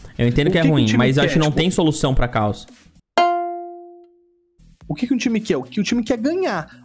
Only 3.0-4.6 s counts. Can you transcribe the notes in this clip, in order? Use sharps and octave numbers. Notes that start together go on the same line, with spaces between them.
F4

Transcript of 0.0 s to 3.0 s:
Eu entendo O que é ruim, mas eu quer? acho que não Tipo- tem solução pra caos.